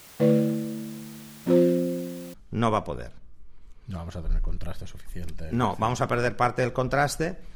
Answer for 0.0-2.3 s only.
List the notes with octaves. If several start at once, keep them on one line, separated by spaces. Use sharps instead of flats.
D3 A3 E4 B4 D5
F3 C4 F4 C5